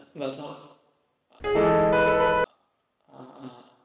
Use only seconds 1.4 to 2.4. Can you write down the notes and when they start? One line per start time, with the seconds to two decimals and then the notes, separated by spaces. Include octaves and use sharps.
1.44 G#4
1.55 E3 G#3 D#4 A4
1.93 B4
2.06 A4
2.20 B4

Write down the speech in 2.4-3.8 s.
à, à,